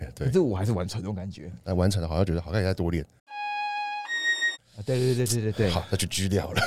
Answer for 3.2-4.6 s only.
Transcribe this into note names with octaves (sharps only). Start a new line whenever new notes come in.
G#5
A#6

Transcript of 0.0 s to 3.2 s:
对可，是我还是完成这种感觉。那完成了好像觉得好像也在多练，